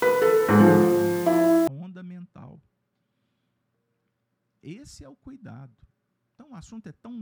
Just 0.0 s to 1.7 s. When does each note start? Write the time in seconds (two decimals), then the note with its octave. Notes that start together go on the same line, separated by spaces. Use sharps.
0.02 B4
0.22 A4
0.48 G#2
0.60 F3
1.26 E4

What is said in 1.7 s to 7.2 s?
onda mental. Esse é o cuidado. Então, o assunto é tão